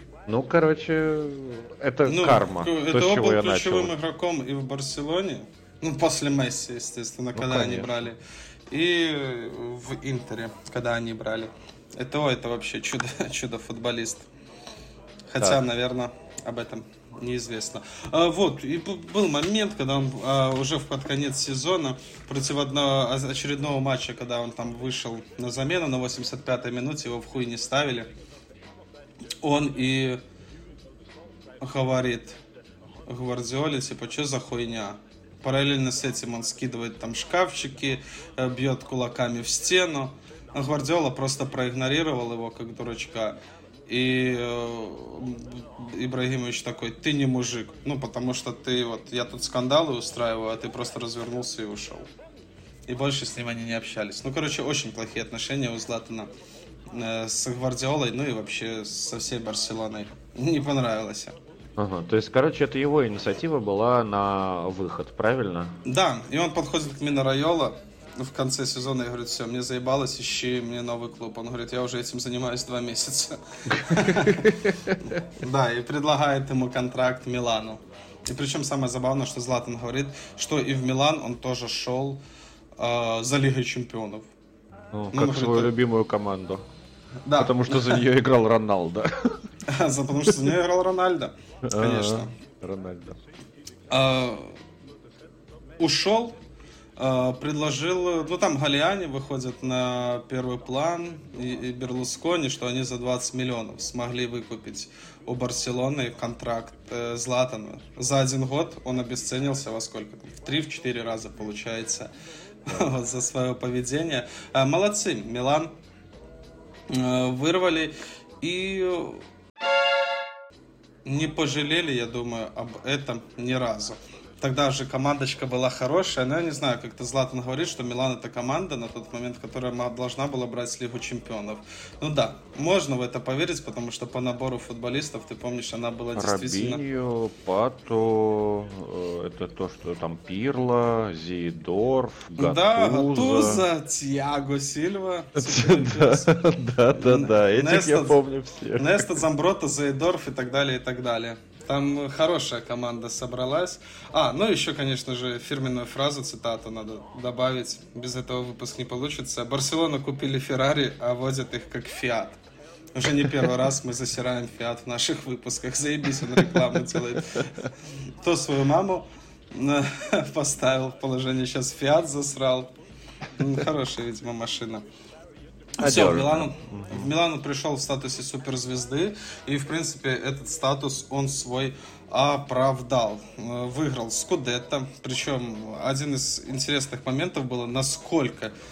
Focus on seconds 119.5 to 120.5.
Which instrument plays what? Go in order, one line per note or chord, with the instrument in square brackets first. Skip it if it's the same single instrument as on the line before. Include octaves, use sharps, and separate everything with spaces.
[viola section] C#5 F5 A5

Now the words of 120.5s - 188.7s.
не пожалели, я думаю, об этом ни разу тогда же командочка была хорошая, но я не знаю, как-то Златан говорит, что Милан это команда на тот момент, которая должна была брать Лигу Чемпионов. Ну да, можно в это поверить, потому что по набору футболистов, ты помнишь, она была действительно... Рабиньо, Пато, э, это то, что там Пирло, Зейдорф, Гатуза. Да, Гатуза, Тиаго Сильва. Да, да, да, этих я помню всех. Неста Замброта, Зейдорф и так далее, и так далее. Там хорошая команда собралась. А, ну еще, конечно же, фирменную фразу, цитату надо добавить. Без этого выпуск не получится. Барселона купили Феррари, а водят их как Фиат. Уже не первый раз мы засираем Фиат в наших выпусках. Заебись, он рекламу делает. То свою маму э, поставил в положение, сейчас Фиат засрал. Хорошая, видимо, машина. Все, в Милану, в Милану пришел в статусе суперзвезды, и, в принципе, этот статус он свой оправдал. Э, выиграл Скудетто, причем один из интересных моментов было, насколько